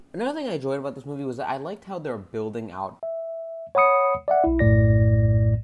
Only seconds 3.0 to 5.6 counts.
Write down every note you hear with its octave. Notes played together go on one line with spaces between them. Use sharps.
E5
C#5 F#5 B5 D#6 C#7
D5 E5 F#5
B1 E4
A#1 F#2 A2 D5 A#6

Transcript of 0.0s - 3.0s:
Another thing I enjoyed about this movie was that I liked how they're building out